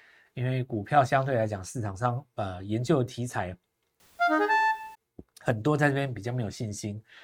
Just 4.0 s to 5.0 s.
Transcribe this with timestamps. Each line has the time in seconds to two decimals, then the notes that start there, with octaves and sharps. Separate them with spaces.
4.20 F5
4.30 D#4
4.39 G#4
4.49 A5